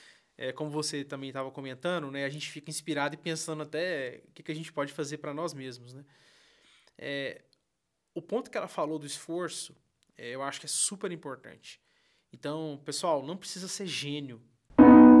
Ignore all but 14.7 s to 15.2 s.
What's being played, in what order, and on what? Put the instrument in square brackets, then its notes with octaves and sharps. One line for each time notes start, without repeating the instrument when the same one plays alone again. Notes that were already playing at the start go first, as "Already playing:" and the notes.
[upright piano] B3 D#4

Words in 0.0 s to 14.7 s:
É, como você também estava comentando, né? A gente fica inspirado e pensando até o que, que a gente pode fazer para nós mesmos, né? É, o ponto que ela falou do esforço, é, eu acho que é super importante. Então, pessoal, não precisa ser gênio